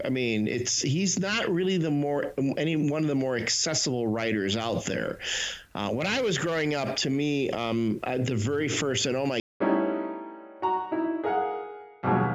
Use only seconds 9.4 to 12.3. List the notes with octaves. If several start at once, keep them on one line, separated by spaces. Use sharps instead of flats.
G3 A3 B3 C#4 D#4 E4
F#4 A#5
D#4 E4
G#4 A#4 F5 F#5
D#2 B2 F3 F#3 G#3